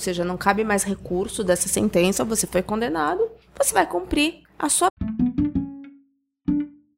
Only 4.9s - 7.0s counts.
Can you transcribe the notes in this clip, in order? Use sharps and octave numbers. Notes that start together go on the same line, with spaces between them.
A3
B3
D4
C#4
D4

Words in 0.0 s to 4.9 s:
seja, não cabe mais recurso dessa sentença, você foi condenado, você vai cumprir a sua